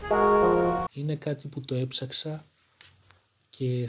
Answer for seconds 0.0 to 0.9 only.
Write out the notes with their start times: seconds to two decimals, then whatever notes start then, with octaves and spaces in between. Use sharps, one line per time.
0.02 G#4
0.11 G#3 F#4 A#4
0.43 F3
0.57 F#4